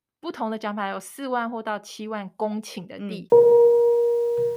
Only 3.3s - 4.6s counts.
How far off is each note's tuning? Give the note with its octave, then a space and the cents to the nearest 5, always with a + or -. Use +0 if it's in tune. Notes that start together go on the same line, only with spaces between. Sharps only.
A#4 +25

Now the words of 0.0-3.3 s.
不同的讲法，有四万或到七万公顷的地。